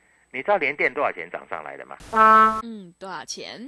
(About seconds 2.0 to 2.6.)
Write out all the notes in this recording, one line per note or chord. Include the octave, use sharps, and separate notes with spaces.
A3